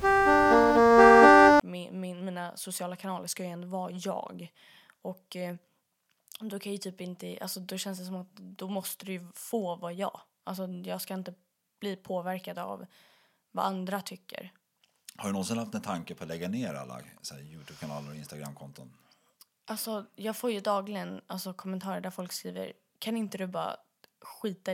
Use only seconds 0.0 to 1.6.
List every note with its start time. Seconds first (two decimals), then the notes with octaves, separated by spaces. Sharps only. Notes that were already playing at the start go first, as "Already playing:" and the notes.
0.03 G4
0.26 D4
0.50 A#3
0.74 A#3
0.98 G4
1.22 D4